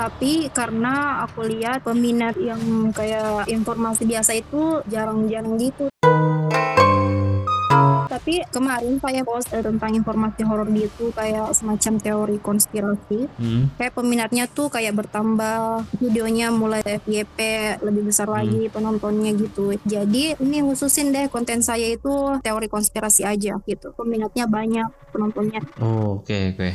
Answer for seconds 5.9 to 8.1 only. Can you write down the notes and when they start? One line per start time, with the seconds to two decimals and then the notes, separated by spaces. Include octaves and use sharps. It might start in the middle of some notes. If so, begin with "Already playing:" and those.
6.03 D#3 B4
6.51 A3 C4
6.77 G2 C5 C#6
7.47 D#6
7.70 C#3 A#3 E4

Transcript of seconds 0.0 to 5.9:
Tapi karena aku lihat peminat yang kayak informasi biasa itu jarang-jarang gitu.